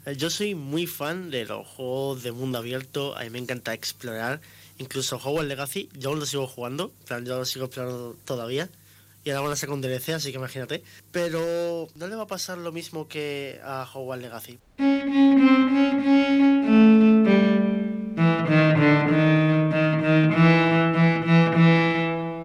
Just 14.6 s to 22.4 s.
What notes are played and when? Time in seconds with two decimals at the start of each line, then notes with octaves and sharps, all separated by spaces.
14.79 C#4
15.10 C#4
15.40 C4
15.71 C#4
16.02 C#4
16.64 A3
17.25 G3
18.18 E3
18.49 D#3
18.79 D3
19.10 D#3
19.71 D#3
20.02 D#3
20.33 E3
20.94 E3
21.25 E3
21.56 E3